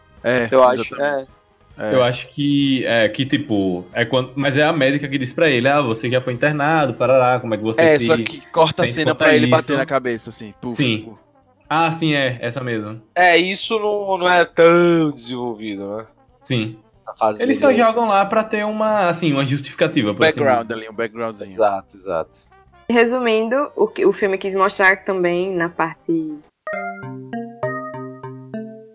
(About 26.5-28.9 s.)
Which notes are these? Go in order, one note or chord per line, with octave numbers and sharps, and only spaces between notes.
D#5
G3 F5
C3
A#3
C3 D#5
C3
C3
A3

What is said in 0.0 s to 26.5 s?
É, Eu acho. É, É. Eu acho que é que tipo, é quando, mas é a médica que diz pra ele, ah, você já foi internado, parará, como é que você É, se só que corta a cena pra ele isso- bater na cabeça, assim. Puf, Sim. puf. Ah, sim, é, essa mesmo. É, isso não, não é tão desenvolvido, né? Sim. Eles dele. só jogam lá pra ter uma, assim, uma justificativa. Um por assim background ali, um backgroundzinho. Exato, exato. Resumindo, o, que- o filme quis mostrar também, na parte